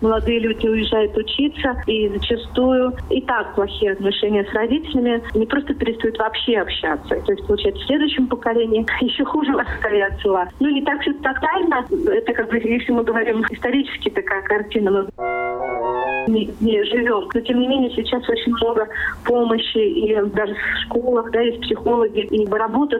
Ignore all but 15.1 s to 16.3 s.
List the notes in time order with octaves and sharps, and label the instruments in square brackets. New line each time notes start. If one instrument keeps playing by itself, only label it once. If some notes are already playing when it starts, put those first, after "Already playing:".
[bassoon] B2 [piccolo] F5
[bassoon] C3 [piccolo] F#5
[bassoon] B2
A#2
[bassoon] B2 [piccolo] A#5
[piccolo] A5
[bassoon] C3 [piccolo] G#5